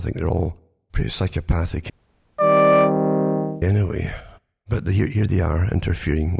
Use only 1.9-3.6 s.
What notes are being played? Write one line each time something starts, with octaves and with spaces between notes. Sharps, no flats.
D#3 G3 C4 D5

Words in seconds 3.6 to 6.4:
anyway. But here, here they are interfering